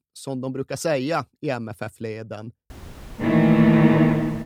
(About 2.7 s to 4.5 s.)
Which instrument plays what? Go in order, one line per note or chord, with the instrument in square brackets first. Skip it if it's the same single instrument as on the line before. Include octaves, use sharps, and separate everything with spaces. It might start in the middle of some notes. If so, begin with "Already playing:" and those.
[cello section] A#2 D#3 E3 A3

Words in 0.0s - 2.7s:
som de brukar säga i MFF-leden,